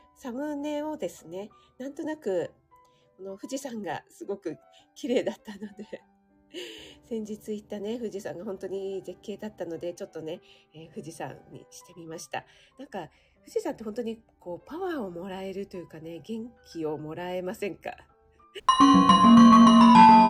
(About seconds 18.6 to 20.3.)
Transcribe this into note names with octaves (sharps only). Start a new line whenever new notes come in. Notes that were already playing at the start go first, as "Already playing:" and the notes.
C6
C#4 C#6
F#3
F#3 C6
A#3
F#3 C#6
A#3 C#6
A#3 C6
A#3 B5
F#3 A5
A#3